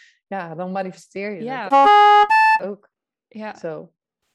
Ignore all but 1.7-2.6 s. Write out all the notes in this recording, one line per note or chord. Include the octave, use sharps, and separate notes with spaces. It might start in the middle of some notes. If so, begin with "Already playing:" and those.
C#4
G#4
A5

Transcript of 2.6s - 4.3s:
het ook ja. zo.